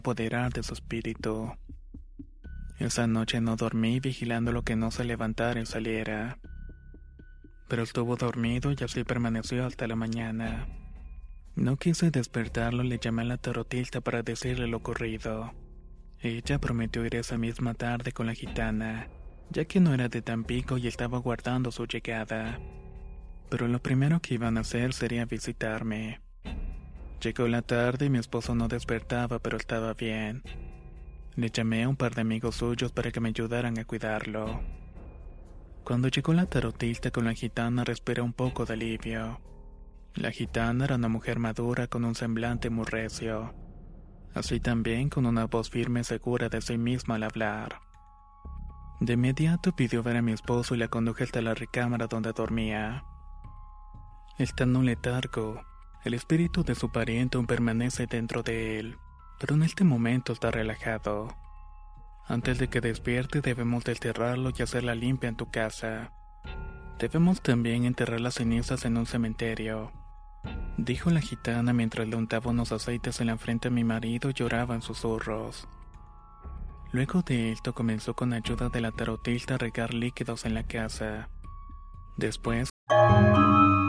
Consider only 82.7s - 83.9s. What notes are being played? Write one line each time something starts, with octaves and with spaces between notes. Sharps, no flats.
A#2 D#5 F5 G#5 C#6
G2 G#3 G4
D4 C6 C#6 D#6 E6